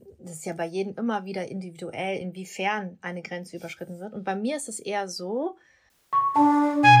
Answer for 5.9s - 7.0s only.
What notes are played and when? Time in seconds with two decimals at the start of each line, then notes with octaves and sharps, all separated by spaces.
6.13 C#6
6.36 D4 A5
6.83 B2 G#5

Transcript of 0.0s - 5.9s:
das ist ja bei jedem immer wieder individuell, inwiefern eine Grenze überschritten wird. Und bei mir ist es eher so,